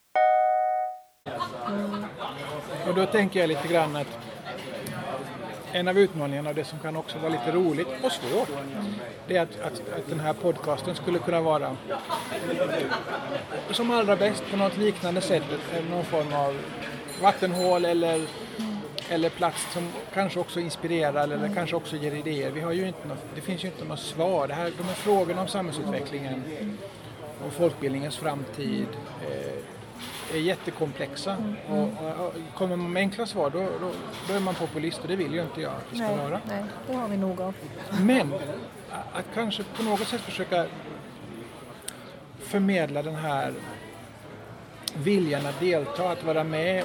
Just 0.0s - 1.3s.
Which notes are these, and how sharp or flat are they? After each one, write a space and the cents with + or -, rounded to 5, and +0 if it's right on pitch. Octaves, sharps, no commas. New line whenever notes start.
D#5 +0 F#5 +0